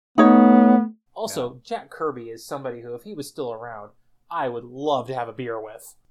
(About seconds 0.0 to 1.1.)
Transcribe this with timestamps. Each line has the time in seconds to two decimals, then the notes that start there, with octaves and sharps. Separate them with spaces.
0.18 A3 B3 D#4 C#5